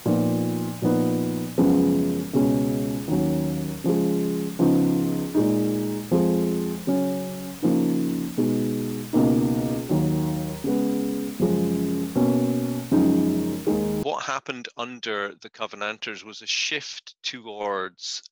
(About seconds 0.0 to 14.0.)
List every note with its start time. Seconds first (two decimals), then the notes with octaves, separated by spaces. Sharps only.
0.06 A#2 F3 B3 D#4
0.82 A#2 F3 B3 D#4
1.58 F#2 C#3 F3 G#3 B3
2.33 C#2 B2 G#3 C#4
3.08 D#2 D#3 F#3 C#4
3.84 C#3 F3 G#3
4.59 C#2 C#3 F3 B3 D#4
5.35 A#2 G#3 D#4
6.11 F2 F3 G#3
6.87 C#3 F#3 C#4
7.62 C#3 F3 A#3 D#4
8.37 B2 G#3 D#4
9.13 C#2 B2 A#3 D#4
9.89 D#2 D#3 F#3
10.64 C#3 G#3 B3
11.39 F#2 C#3 F3 G#3
12.15 B2 A#3 C#4
12.91 F#2 C#3 F3 G#3 D#4
13.67 D#2 D#3 G#3 D#4